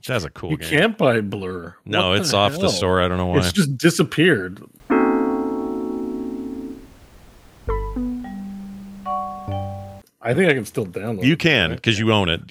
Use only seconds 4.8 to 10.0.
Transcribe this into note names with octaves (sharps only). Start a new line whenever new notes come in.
A#3 C4 C#4 D#4 F#4 A4
G1 A4 B5
B3
G3
D5 F#5 C#6
G2 D5 G5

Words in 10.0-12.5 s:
I think I can still download. you can because you own it.